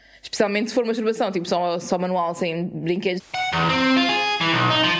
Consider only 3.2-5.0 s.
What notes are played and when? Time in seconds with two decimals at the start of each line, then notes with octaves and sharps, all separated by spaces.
3.34 F#5
3.53 E2
3.69 C4
3.96 F4
4.09 G#4
4.41 E3
4.53 B1
4.70 D#4
4.84 F3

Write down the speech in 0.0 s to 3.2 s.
Especialmente se for masturbação, tipo só, só manual, sem brinquedos